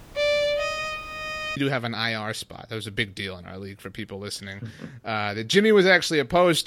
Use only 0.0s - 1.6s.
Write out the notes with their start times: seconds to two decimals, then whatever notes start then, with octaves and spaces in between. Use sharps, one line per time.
0.16 D5
0.58 D#5
1.00 D#5